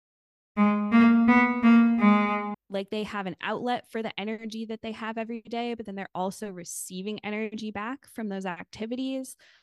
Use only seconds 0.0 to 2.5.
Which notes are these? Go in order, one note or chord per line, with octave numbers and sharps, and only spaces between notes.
G#3
A#3
B3
A#3
G#3